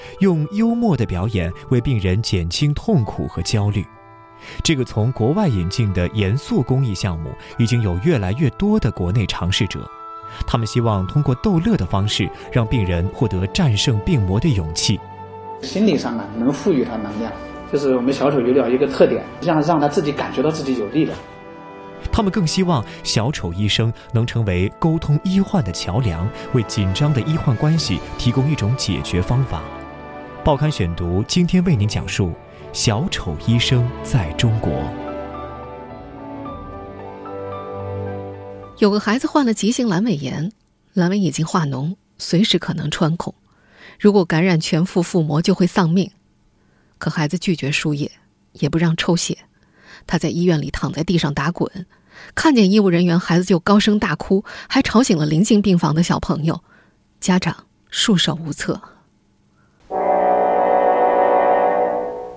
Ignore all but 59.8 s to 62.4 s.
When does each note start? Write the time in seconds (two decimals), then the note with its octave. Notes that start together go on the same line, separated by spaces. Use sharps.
59.92 B1 G2 F#3